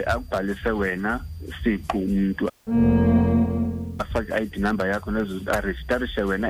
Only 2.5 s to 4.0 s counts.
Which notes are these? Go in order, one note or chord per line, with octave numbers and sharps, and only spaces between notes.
F1 A#3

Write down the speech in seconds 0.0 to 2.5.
akubhalise wena siqu umntu